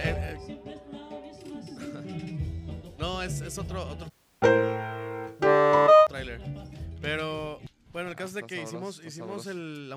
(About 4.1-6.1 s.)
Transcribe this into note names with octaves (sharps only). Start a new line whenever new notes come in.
A2 A#4 C5
D3 G4
B5
D#5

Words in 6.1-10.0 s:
tráiler. Pero bueno, el caso es de que hicimos, hicimos la